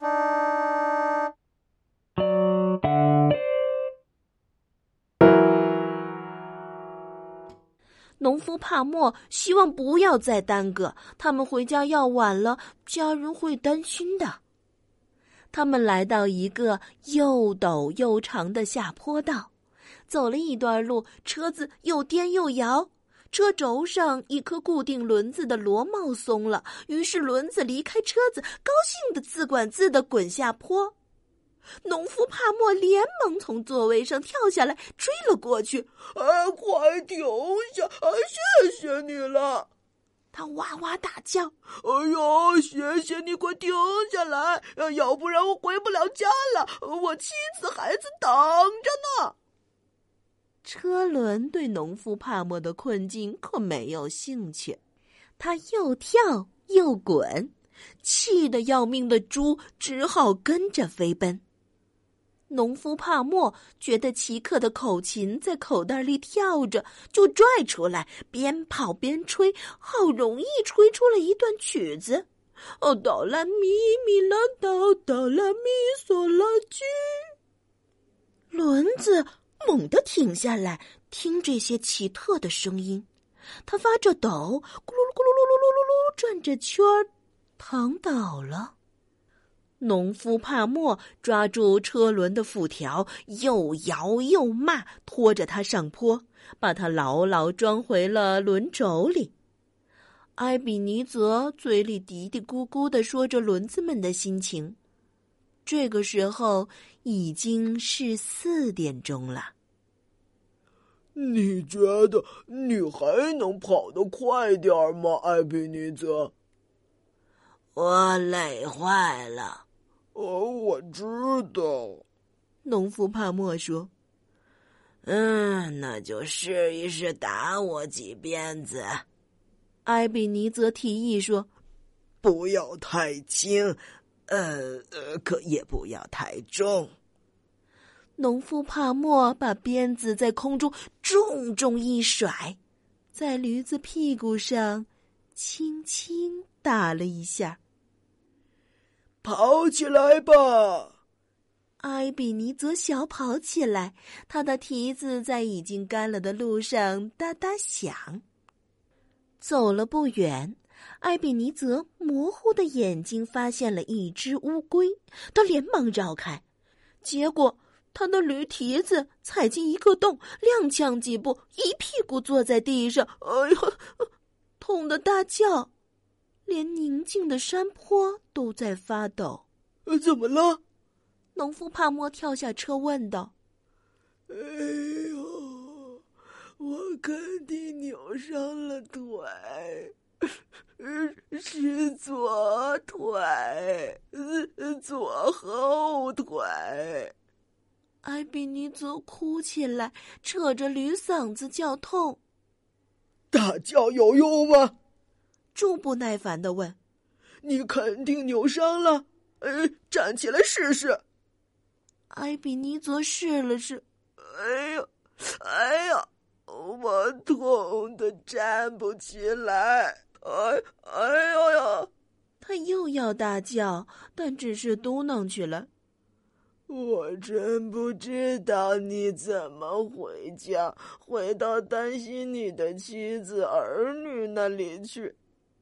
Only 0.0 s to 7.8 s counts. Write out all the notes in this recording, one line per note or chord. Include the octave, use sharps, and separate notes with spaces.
D4 D#4
F#3 D5
D3 E5 F#5
C5 D5
E3 F#3 E4 A#4